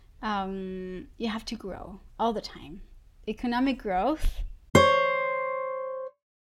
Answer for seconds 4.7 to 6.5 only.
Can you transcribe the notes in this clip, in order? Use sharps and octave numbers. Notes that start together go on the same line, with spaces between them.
C5 C#5